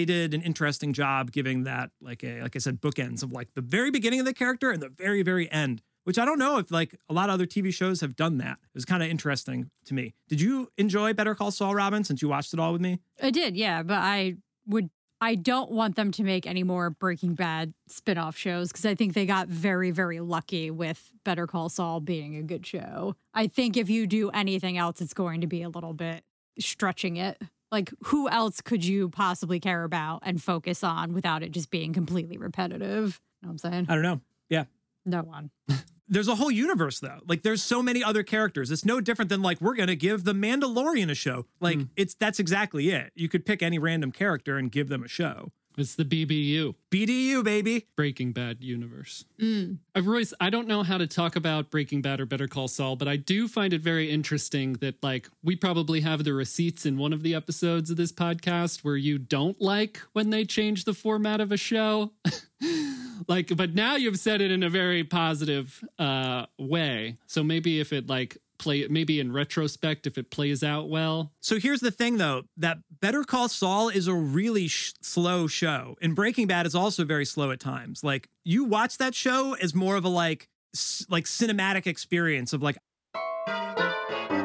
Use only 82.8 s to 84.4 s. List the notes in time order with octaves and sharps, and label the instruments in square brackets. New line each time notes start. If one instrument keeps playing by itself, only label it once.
[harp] E5 C6 C#6
[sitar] G3 A#4
[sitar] F3 E4 A#4 [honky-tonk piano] A4 C5 [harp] B5 F#6 A6
[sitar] D5
A2 G#4 C#5
[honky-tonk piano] G2 D4 [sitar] C4 D#4